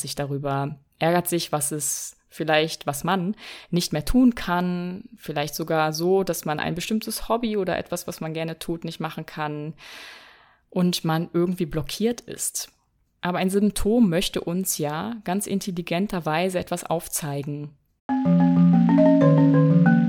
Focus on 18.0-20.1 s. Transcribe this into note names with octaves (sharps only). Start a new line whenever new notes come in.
C4
F3
C4
F3
A#3
C#4
D#5
C#4
D#3 C#5
C#4
D#3
F3
A#3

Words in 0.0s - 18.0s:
sich darüber, ärgert sich, was es vielleicht was man nicht mehr tun kann, vielleicht sogar so, dass man ein bestimmtes Hobby oder etwas, was man gerne tut, nicht machen kann und man irgendwie blockiert ist. Aber ein Symptom möchte uns ja ganz intelligenterweise etwas aufzeigen.